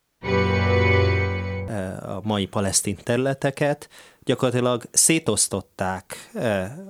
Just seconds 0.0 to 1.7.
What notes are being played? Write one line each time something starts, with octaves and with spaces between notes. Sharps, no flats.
F#2 A#2 F#3 G4 B4 C#7